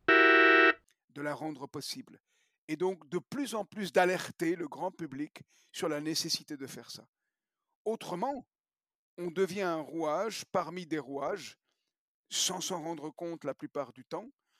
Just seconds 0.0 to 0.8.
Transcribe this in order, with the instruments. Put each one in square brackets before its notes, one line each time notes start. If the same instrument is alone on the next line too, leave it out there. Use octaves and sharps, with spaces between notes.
[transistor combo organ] E4 F#4 G4 A#4 E5